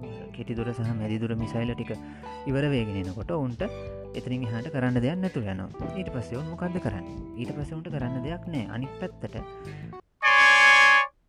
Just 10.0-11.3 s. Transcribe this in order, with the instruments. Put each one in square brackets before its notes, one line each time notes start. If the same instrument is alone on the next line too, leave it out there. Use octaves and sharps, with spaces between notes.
[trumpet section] C#5 D5 G#5 C6 C#6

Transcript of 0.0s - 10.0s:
කෙටිදුර සහ මැදිදුර මිසයිල ටික ඉවර වේගෙනකොට ඔවුන්ට එතරින් හට කරන්න දෙයක් නැතු යනවා. ඊට පස්සේ ඔවන් මොකක්ද කරන්න? ඊට පසවුන්ට කරන්න දෙයක් නෑ අනික් පැත්තට